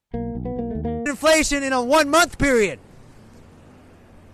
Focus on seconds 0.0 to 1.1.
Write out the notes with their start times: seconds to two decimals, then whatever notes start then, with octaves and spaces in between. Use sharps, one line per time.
0.13 B1 A#3
0.35 B1
0.45 B3
0.56 B1 A#3
0.71 D#2 A3
0.85 A#3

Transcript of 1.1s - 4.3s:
inflation in a one month period.